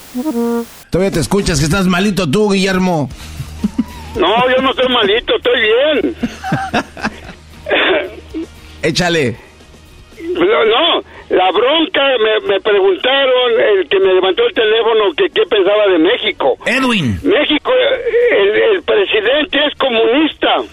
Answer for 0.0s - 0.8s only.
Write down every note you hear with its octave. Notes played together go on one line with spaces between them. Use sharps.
B3
D#4
A#3